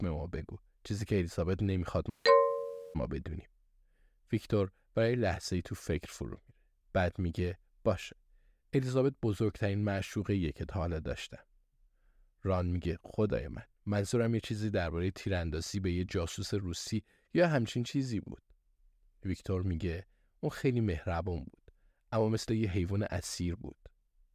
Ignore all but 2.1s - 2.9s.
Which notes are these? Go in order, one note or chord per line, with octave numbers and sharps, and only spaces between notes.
A#4 C#5 C6